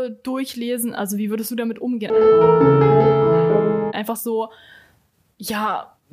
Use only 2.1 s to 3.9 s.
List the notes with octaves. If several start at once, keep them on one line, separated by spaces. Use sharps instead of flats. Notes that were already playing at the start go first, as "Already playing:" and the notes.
Already playing: A3 A4
A4
E3
A#4
C#3 A4
G#4
A3
A4
E3
G#3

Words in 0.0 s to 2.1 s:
durchlesen? Also wie würdest du damit umgehen?